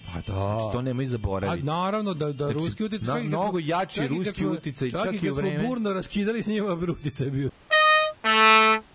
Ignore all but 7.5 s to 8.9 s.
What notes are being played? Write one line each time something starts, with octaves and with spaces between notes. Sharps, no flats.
D#5
A3